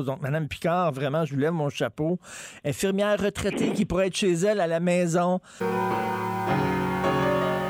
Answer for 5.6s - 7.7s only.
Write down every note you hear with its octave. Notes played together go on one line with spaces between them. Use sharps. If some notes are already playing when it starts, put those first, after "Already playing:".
Already playing: A2 F#3 A#4 B4
B4
A2 F#3
D#2 C#3 F#3
D#2 C#3 F#3 C#5
D5
D#5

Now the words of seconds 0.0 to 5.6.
Donc, Madame Picard, vraiment, je vous lève mon chapeau. Infirmière retraitée qui pourrait être chez elle à la maison,